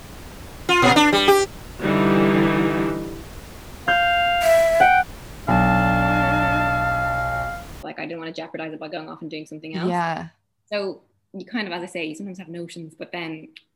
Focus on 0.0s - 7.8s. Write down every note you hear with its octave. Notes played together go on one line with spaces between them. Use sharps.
F4
A#2
D4
G3
G4
D3 E3 G3 D#4
F5 G6
E5
F#5 G5
B1 D4 F5 A5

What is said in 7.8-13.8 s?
Like I didn't want to jeopardize it by going off and doing something else. Yeah. So you kind of, as I say, you sometimes have notions, but then